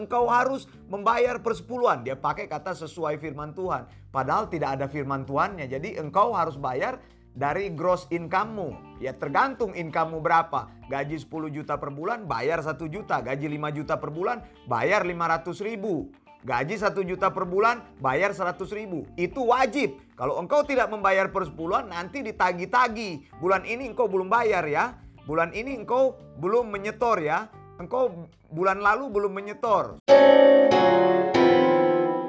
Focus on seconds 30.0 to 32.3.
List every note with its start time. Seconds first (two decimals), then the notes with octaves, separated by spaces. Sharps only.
30.08 A3 C4 C#4 D#4 F#4 D5
30.71 D3 F#3 F4 F#4 G#4
31.34 D#3 F3 B3 C4 E4 G4